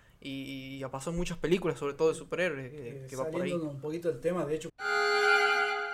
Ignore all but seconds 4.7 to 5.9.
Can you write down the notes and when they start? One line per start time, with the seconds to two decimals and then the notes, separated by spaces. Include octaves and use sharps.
4.82 G#4 F5 G5 F#6